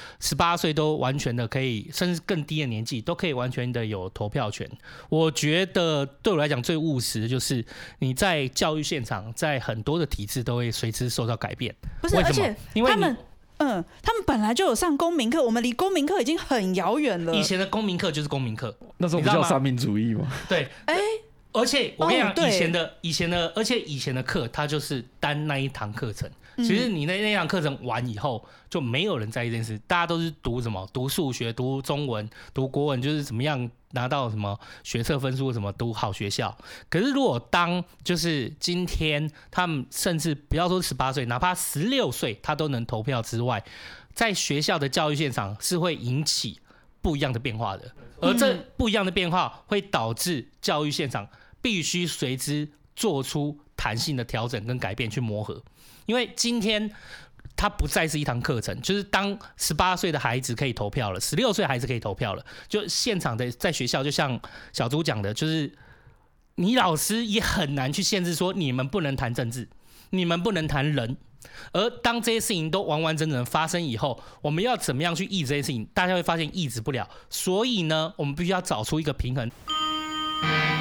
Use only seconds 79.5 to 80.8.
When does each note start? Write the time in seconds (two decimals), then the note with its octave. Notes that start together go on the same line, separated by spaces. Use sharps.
79.68 D#4 D#6 G7
80.43 F2 D#3 B3 G5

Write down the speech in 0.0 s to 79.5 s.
十八岁都完全的可以，甚至更低的年纪都可以完全的有投票权。我觉得对我来讲最务实的就是你在教育现场，在很多的体制都会随之受到改变。不是，而且因为他们，嗯，他们本来就有上公民课，我们离公民课已经很遥远了。以前的公民课就是公民课，那时候不叫三民主义吗？对，哎、欸。而且我跟你讲，哦、以前的以前的，而且以前的课，它就是单那一堂课程。其实你那那堂课程完以后，就没有人在意这件事，大家都是读什么？读数学、读中文、读国文，就是怎么样拿到什么学测分数，什么读好学校。可是如果当就是今天他们甚至不要说十八岁，哪怕十六岁，他都能投票之外，在学校的教育现场是会引起不一样的变化的，而这不一样的变化会导致教育现场必须随之做出弹性的调整跟改变去磨合，因为今天它不再是一堂课程，就是当十八岁的孩子可以投票了，十六岁孩子可以投票了，就现场的在学校，就像小朱讲的，就是你老师也很难去限制说你们不能谈政治，你们不能谈人。而当这些事情都完完整整发生以后，我们要怎么样去抑制这些事情？大家会发现抑制不了。所以呢，我们必须要找出一个平衡。